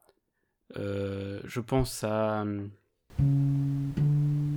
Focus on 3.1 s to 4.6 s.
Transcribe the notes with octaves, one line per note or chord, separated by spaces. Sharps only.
C#3
D3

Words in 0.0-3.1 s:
Euh, je pense à